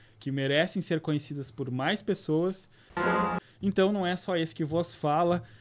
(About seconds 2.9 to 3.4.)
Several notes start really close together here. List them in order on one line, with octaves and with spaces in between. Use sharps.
F3 F#3 F2 G#3